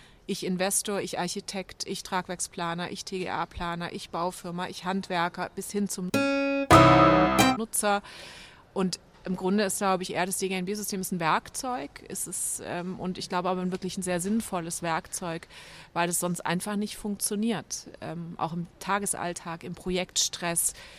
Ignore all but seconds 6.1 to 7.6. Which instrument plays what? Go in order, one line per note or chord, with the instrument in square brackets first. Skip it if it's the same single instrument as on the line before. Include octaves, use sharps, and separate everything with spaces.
[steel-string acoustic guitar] C#4
[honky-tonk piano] C2 D#6 E6 [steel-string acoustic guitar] E3 D#4 C#5
[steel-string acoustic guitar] B2 C4 G5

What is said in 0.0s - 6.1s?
Ich Investor, ich Architekt, ich Tragwerksplaner, ich TGA-Planer, ich Baufirma, ich Handwerker bis hin zum